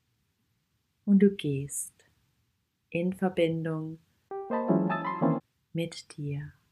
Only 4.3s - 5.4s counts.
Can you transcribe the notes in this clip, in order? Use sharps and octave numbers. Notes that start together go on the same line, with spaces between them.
G4
A#3 C5 D#5 A5 B5
E3 F#3 G#3 C#4 E4 F4
G#5 A5 D#6 E6 A6
B5 C6
D#3 E3 A#3 C4 C#4 E4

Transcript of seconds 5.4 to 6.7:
mit dir